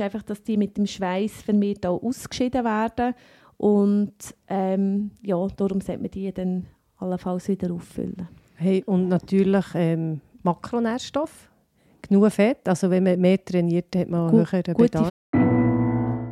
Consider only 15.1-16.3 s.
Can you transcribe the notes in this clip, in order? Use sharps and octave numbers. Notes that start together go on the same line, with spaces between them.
B1 A#2 B3 E4 B6